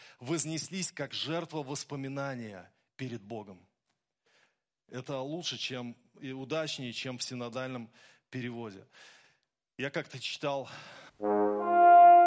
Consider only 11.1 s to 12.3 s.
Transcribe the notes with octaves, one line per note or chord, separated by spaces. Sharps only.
G#2
F4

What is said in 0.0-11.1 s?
вознеслись, как жертва воспоминания перед Богом. Это лучше, чем и удачнее, чем в синодальном переводе. Я как-то читал